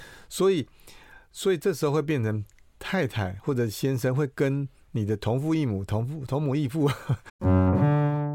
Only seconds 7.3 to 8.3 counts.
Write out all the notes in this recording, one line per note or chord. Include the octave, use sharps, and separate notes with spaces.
F#2
D3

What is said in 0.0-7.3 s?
所以所以这时候会变成太太或者先生会跟你的同父异母、同父同母异父